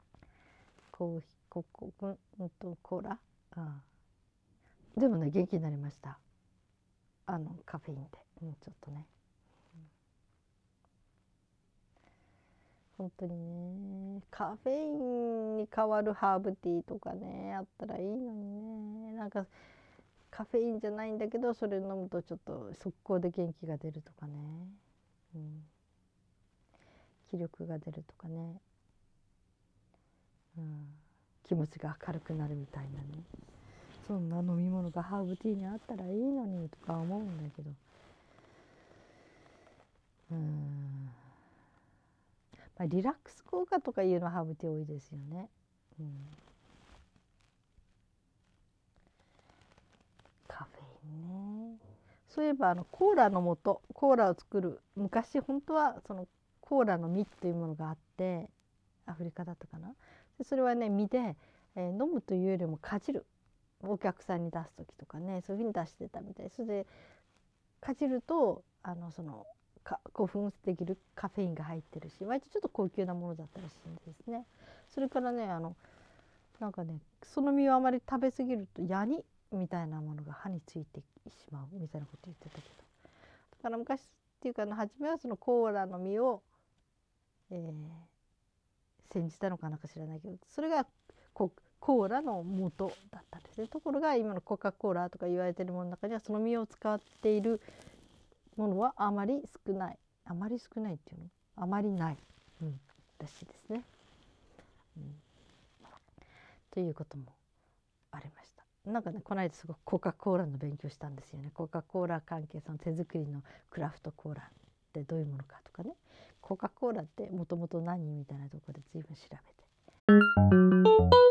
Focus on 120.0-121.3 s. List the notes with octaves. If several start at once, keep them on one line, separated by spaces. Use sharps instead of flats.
G#3
F6
G2
F#3
F#3
A4
F2
B4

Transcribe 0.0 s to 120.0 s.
コーヒーココうんとコーラ、うん、でもね元気になりました。あのカフェインで、うん、ちょっとね。本当にねカフェインに代わるハーブティーとかねあったらいいのにね。なんかカフェインじゃないんだけどそれ飲むとちょっと速攻で元気が出るとかね、うん、気力が出るとかね、うん、気持ちが明るくなるみたいなね。そんな飲み物がハーブティーにあったらいいのにとか思うんだけど。うん。まあ、リラックス効果とかいうのはハーブティー多いですよね。うん、カフェインね。そういえばあのコーラの素コーラを作る昔本当はそのコーラの実っていうものがあってアフリカだったかな？それはね実で、えー、飲むというよりもかじる。お客さんに出す時とかねそういうふうに出してたみたい。それでかじるとあのそのか興奮できるカフェインが入ってるし割とちょっと高級なものだったらしいんですね。それからねあのなんかねその実をあまり食べ過ぎるとヤニみたいなものが歯についてしまうみたいなこと言ってたけど。だから昔っていうか初めはそのコーラの実を、えー、煎じたのかなんか知らないけどそれがコーラの元だったんですね。ところが今のコカ・コーラとか言われてるものの中にはその実を使っているものはあまり少ない。あまり少ないっていうの。あまりない、うん、らしい。ですね。うん、ということもありました。なんかねこの間すごくコカ・コーラの勉強したんですよね。コカ・コーラ関係その手作りのクラフトコーラ。ってどういうものかとかね。コカ・コーラってもともと何みたいなところで随分調べて。